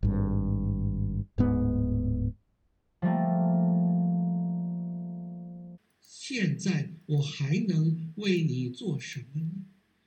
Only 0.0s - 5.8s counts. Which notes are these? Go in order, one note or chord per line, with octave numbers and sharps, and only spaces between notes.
G#1 G2
D1 G#2 B3
F3 G3 A3 A#3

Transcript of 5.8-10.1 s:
现在我还能为你做什么呢？”